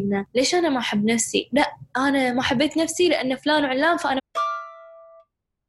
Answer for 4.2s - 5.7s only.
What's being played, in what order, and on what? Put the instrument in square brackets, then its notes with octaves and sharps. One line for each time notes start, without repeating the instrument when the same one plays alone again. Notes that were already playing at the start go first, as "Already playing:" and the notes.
[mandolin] E5 D6 F6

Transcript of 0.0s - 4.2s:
إنه ليش أنا ما أحب نفسي؟ لا أنا ما حبيت نفسي لأن فلان وعلان فأنا